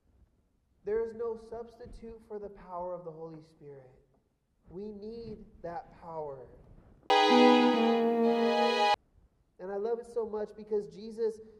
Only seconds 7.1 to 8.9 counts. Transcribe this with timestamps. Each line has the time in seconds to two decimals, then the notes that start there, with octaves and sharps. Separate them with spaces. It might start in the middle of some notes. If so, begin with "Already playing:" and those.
Already playing: D#4 G#4 B4 G5
7.29 B3
7.79 A#3
8.28 G#4 B4 D#5 G#5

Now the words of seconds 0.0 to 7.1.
There is no substitute for the power of the Holy Spirit. We need that power.